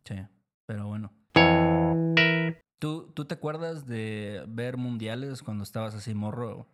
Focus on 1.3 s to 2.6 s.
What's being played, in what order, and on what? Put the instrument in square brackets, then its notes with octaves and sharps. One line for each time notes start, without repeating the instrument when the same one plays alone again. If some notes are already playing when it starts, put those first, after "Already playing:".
[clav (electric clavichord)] F2 C#5 [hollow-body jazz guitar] E3
[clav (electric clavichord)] A#4 B4 E5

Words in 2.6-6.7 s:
¿Tú, ¿Tú te acuerdas de ver mundiales cuando estabas así morro?